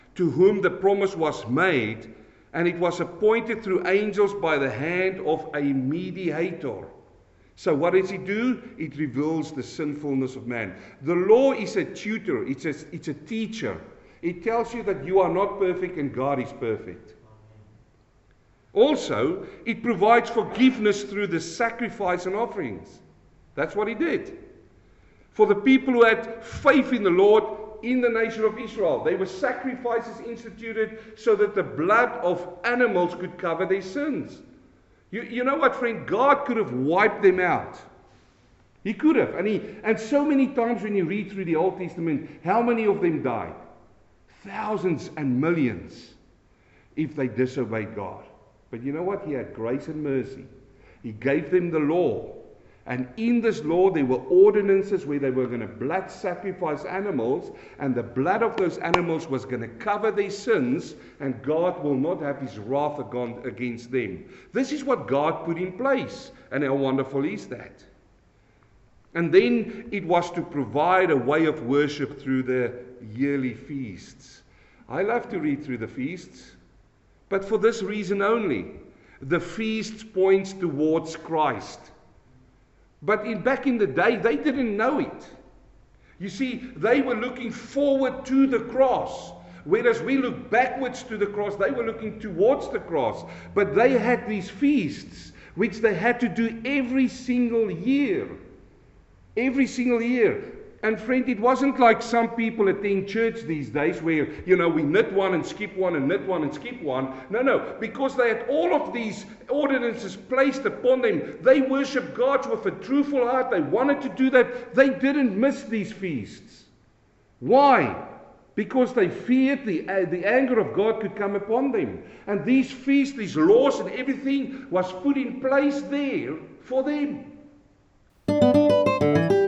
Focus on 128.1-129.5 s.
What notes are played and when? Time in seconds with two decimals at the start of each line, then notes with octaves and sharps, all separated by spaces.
128.28 D4
128.41 B3
128.54 D4
128.69 B4
128.86 C5
129.01 D3
129.15 E3
129.30 G4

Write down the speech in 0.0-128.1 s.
to whom the promise was made, and it was appointed through angels by the hand of a mediator. So, what does it do? It reveals the sinfulness of man. The law is a tutor, it's a, it's a teacher. It tells you that you are not perfect and God is perfect. Also, it provides forgiveness through the sacrifice and offerings. That's what he did. For the people who had faith in the Lord in the nation of Israel, there were sacrifices instituted so that the blood of animals could cover their sins. You, you know what, friend? God could have wiped them out. He could have. And, he, and so many times when you read through the Old Testament, how many of them died? Thousands and millions if they disobeyed God. But you know what? He had grace and mercy. He gave them the law. And in this law, there were ordinances where they were going to blood sacrifice animals, and the blood of those animals was going to cover their sins, and God will not have his wrath against them. This is what God put in place, and how wonderful is that? And then it was to provide a way of worship through the yearly feasts. I love to read through the feasts. But for this reason only. The feast points towards Christ. But in, back in the day, they didn't know it. You see, they were looking forward to the cross. Whereas we look backwards to the cross, they were looking towards the cross. But they had these feasts, which they had to do every single year. Every single year. And friend, it wasn't like some people attend church these days where, you know, we knit one and skip one and knit one and skip one. No, no, because they had all of these ordinances placed upon them. They worshiped God with a truthful heart. They wanted to do that. They didn't miss these feasts. Why? Because they feared the, uh, the anger of God could come upon them. And these feasts, these laws, and everything was put in place there for them.